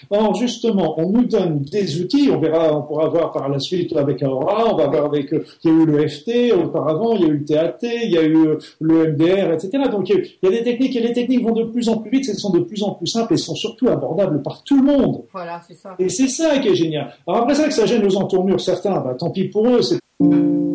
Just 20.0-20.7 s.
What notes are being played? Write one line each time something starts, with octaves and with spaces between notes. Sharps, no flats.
D3 F3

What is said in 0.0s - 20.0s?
Or, justement, on nous donne des outils, on verra, on pourra voir par la suite avec Aura, on va voir avec, euh, il y a eu le FT auparavant, il y a eu le TAT, il y a eu euh, le MDR, etc. Donc, il y a des techniques et les techniques vont de plus en plus vite, elles sont de plus en plus simples et sont surtout abordables par tout le monde. Voilà, c'est ça. Et c'est ça qui est génial. Alors après ça, que ça gêne aux entournures certains, bah, tant pis pour eux, c'est